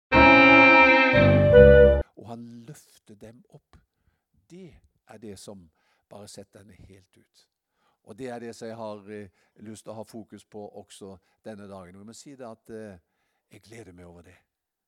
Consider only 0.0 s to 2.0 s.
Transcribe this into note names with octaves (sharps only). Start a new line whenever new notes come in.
C4 C#4 E4 A#5
G1 D5
C#2 B4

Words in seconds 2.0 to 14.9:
og han løfter dem opp. Det er det som bare setter henne helt ut. Og Det er det som jeg har eh, lyst til å ha fokus på også denne dagen. Og jeg må si det at eh, jeg gleder meg over det.